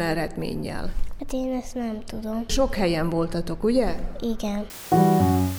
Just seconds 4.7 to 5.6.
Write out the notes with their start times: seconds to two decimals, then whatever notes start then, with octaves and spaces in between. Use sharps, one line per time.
4.92 E3 G3 F#4
5.20 F#2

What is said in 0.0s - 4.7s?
eredménnyel? Hát én ezt nem tudom. Sok helyen voltatok, ugye? Igen.